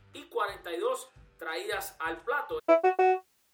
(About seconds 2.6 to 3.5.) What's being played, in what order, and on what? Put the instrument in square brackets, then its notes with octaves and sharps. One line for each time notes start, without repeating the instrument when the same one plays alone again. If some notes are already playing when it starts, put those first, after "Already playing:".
[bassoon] E4
F#4
F#4